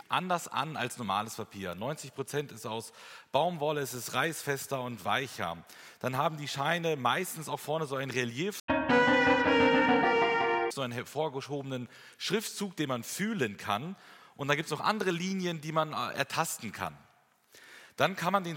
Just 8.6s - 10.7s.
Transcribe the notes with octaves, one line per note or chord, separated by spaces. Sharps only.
C#4 D#4
B3 C#4 B4
C4 D4
C4 D4
C#4 D#4 A#4
C4 D4
C4 D4
B3 C#4
F4 G4 A#4
F4 G4
F4 G4